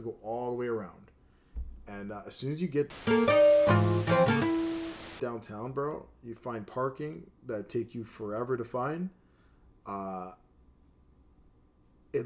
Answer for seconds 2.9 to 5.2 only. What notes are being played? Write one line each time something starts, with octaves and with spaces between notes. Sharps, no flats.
A#3 A4
D#4 D5
G#2 E3 F4
E3 F3 C4
C#3 A#3 A4
E4